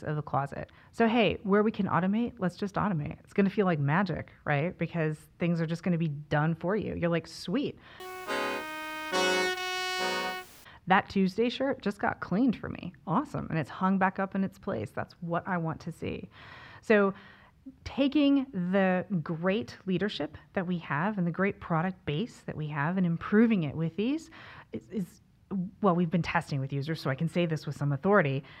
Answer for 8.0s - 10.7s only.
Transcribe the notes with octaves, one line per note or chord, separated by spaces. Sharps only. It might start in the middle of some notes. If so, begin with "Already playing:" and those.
Already playing: F#4
B2 G#3 C#4 D#4
G#2 F#3 C#4 F#4
F#4
G#2 F#3 B3 D#4